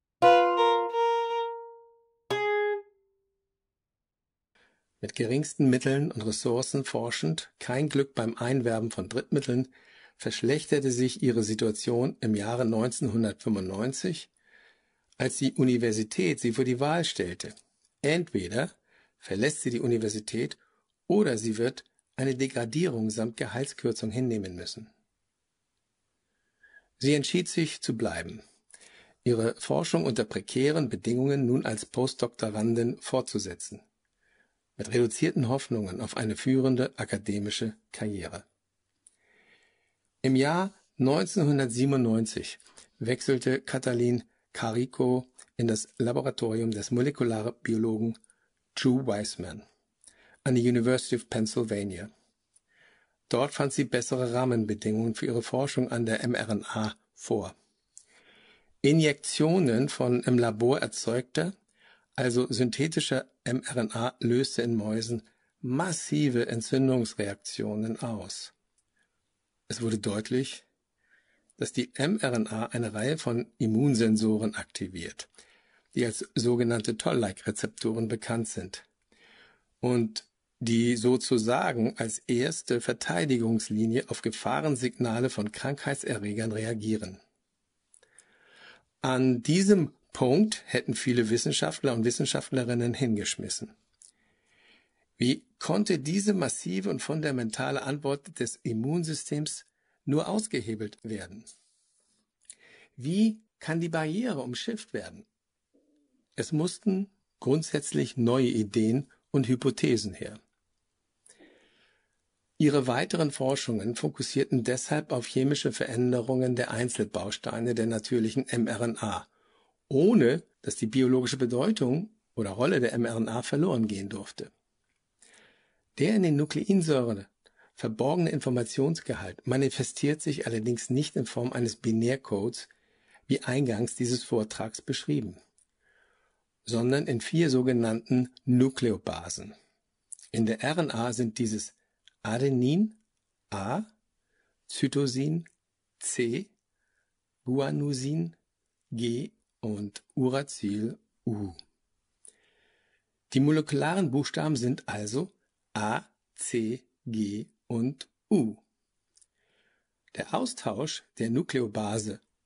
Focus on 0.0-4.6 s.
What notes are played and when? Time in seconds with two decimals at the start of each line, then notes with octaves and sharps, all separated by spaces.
0.22 F4 B4
0.57 A#4
0.92 A#4
2.31 G#4